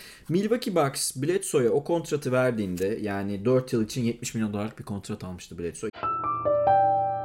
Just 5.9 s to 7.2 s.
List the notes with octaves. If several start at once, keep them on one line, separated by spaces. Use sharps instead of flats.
E6
D6
D5
G5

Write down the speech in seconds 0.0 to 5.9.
Milwaukee Bucks Bledsoe'ya o kontratı verdiğinde yani 4 yıl için 70 milyon dolarlık bir kontrat almıştı Bledsoe.